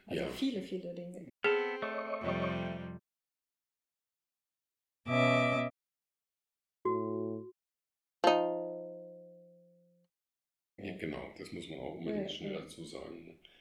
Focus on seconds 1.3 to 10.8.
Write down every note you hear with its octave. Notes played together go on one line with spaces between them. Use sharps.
B3 C4 G#4 A4
A3 C#5 D#5 C#6
F2 C3 G3
B2 C#4 D#5 E5 D6
A2 F#4
F3 D#4